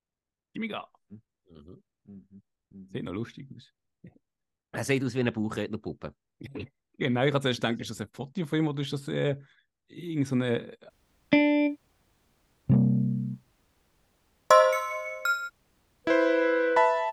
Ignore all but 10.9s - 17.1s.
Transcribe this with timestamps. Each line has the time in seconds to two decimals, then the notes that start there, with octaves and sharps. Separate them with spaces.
11.33 D4
12.69 C3 G3 A#3
14.50 C5 D#5 C6 E6
14.73 C#7
15.25 F6
16.07 E4 B4 C5
16.76 E5 A5 B5